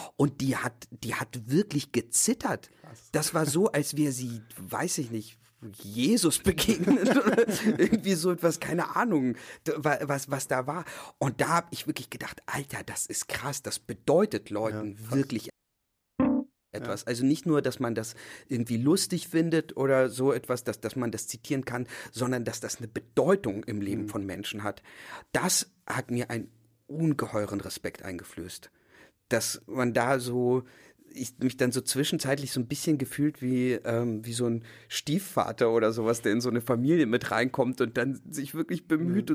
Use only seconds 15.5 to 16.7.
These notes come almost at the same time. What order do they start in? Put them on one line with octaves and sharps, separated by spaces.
C4 D4 A#3